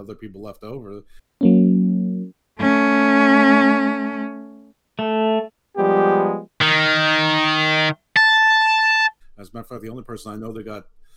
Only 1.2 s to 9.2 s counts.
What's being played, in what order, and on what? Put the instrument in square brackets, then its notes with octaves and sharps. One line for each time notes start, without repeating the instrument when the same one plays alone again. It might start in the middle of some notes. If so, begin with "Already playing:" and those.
[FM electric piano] F#3 A#3 C#4
[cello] A3 C#4
[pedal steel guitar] A3
[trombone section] F3 G3 G#3 B3 G4
[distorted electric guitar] D#3
A5